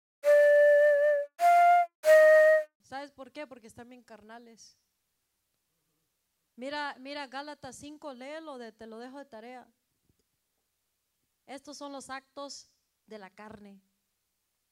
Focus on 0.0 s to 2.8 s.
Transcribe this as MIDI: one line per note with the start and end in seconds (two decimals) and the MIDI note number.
0.25 1.20 74
1.41 1.81 77
2.05 2.56 75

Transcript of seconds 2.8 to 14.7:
¿Sabes por qué? Porque están bien carnales. Mira, mira Gálatas 5, léelo, de, te lo dejo de tarea. Estos son los actos de la carne.